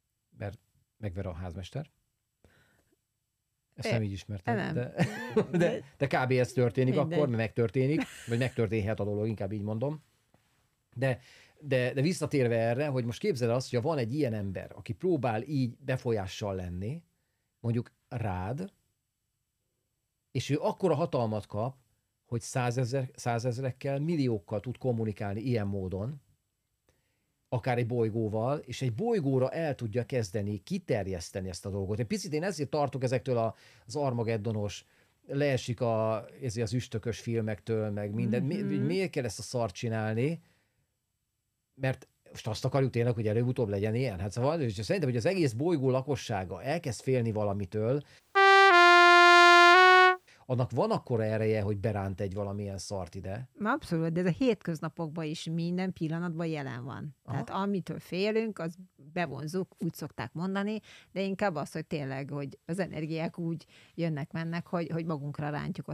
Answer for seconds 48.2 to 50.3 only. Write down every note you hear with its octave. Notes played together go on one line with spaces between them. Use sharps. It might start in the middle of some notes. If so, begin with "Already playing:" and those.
G4
F4
F#4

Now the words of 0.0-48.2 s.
mert megver a házmester. Ezt nem így ismertem. Nem. De, de, de kb. ez történik Mindegy. akkor, mert megtörténik, vagy megtörténhet a dolog, inkább így mondom. De, de, de visszatérve erre, hogy most képzeld azt, hogy van egy ilyen ember, aki próbál így befolyással lenni, mondjuk rád, és ő akkora hatalmat kap, hogy százezer, százezrekkel, milliókkal tud kommunikálni ilyen módon, akár egy bolygóval, és egy bolygóra el tudja kezdeni kiterjeszteni ezt a dolgot. Egy picit én ezért tartok ezektől az Armageddonos, leesik a, ezért az üstökös filmektől, meg minden. Mm-hmm. Mi, miért kell ezt a szart csinálni? Mert most azt akarjuk tényleg, hogy előbb-utóbb legyen ilyen. Hát szóval és szerintem, hogy az egész bolygó lakossága elkezd félni valamitől,